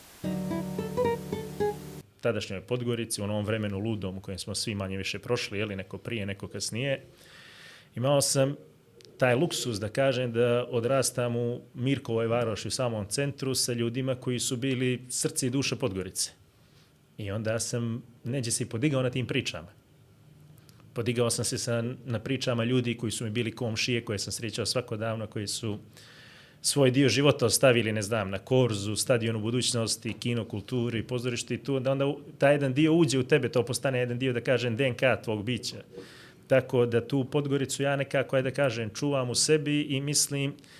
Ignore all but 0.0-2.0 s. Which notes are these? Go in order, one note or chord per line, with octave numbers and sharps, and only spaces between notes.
D#2 D3 F#3 D#4
E4
A4
B4
A#4
A4
G#4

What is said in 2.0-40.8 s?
tadašnjoj Podgorici, u onom vremenu ludom u kojem smo svi manje više prošli, jeli neko prije, neko kasnije, imao sam taj luksus da kažem da odrastam u Mirkovoj varoši u samom centru sa ljudima koji su bili srce i duša Podgorice. I onda sam neđe se podigao na tim pričama. Podigao sam se sa, na pričama ljudi koji su mi bili komšije, koje sam srećao svakodavno, koji su svoj dio života ostavili, ne znam, na Korzu, stadionu budućnosti, kino, kulturi, pozorišti i tu, da onda taj jedan dio uđe u tebe, to postane jedan dio, da kažem, DNK tvog bića. Tako da tu Podgoricu ja nekako, ajde da kažem, čuvam u sebi i mislim